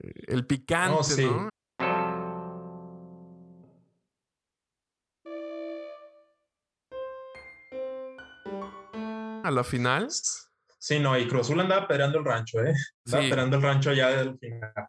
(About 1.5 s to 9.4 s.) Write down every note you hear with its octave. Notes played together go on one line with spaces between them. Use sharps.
F2 C3 F#3 G3 A4
E4 D5
C5
C7
C4
F#6
G3
C#6
A3